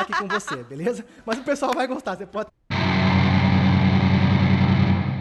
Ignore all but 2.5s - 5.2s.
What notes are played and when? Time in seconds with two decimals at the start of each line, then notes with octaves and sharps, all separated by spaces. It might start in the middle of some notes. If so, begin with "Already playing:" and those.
2.71 C2 F#2